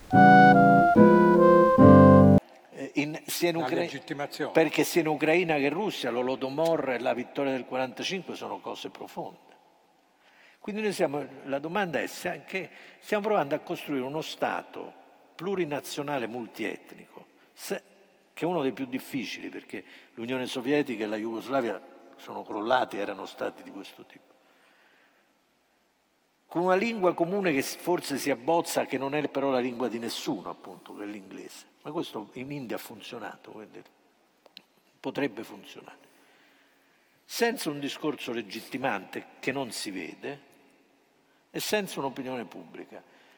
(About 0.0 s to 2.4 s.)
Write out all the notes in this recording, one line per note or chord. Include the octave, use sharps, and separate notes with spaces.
C#3 E3 G3 F#5
F5
F3 G#3 B3 E4 B4
C5
G2 D3 G3 C4 C5